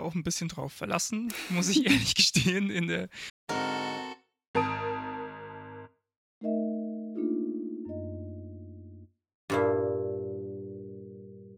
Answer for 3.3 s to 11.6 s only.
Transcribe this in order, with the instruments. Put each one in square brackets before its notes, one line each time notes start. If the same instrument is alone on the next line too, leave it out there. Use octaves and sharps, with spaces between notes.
[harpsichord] G#2 D3 [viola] C4 [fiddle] F#4 A4 [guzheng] A#4
[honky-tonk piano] G#1 A#4 A5 D#6 D7
[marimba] A3 D#4 A#4 D#5 E5
A#3 D4 D#4 F4 G#4
F#2 D#5
[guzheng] G2 A#2 E4